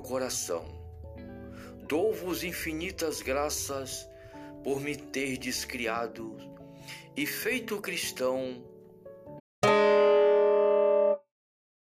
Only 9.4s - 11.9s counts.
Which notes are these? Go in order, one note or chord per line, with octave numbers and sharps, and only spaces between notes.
G#3 D4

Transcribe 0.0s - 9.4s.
coração. Dou-vos infinitas graças por me terdes criado e feito cristão